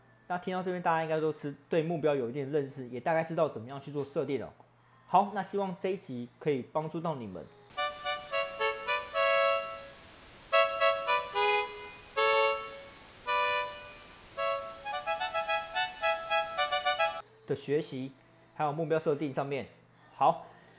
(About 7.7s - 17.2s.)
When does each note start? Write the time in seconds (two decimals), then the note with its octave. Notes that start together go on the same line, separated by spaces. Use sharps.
7.78 D5 F#5
8.05 D5 F#5
8.32 C#5 E5
8.60 A4 C#5
8.87 B4 D5
9.15 C#5 E5
10.53 C#5 E5
10.80 C#5 E5
11.08 B4 D5
11.35 G#4 B4
12.17 A4 C#5
13.28 B4 D5
14.38 C#5 E5
14.85 G#5
14.93 D5 F#5
15.07 E5 G#5
15.20 F#5 A5
15.34 E5 G#5
15.48 E5 G#5
15.75 F#5 A5
16.03 E5 G#5
16.30 E5 G#5
16.58 D5 F#5
16.72 D5 F#5
16.86 D5 F#5
16.99 E5 G#5